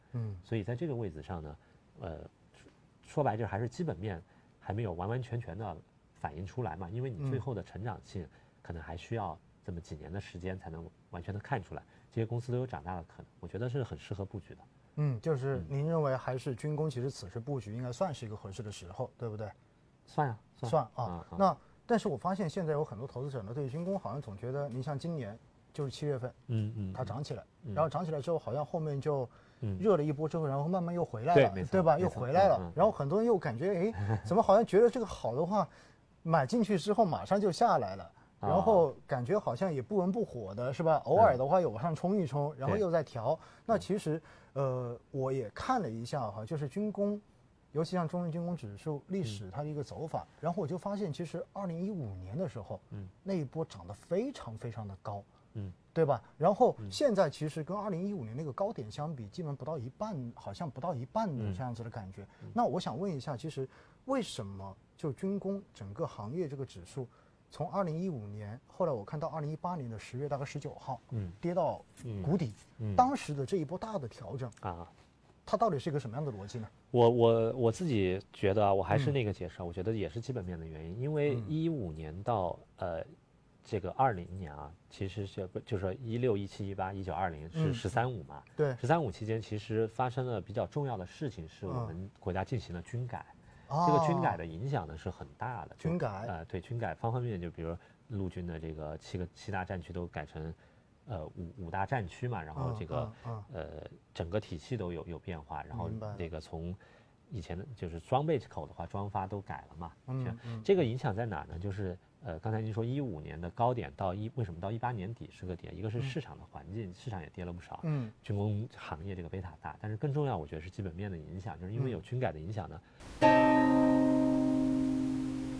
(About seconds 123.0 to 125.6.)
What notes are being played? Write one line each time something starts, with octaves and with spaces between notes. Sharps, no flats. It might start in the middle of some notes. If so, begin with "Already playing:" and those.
C3 C4 D#4 C#5 D#5 A5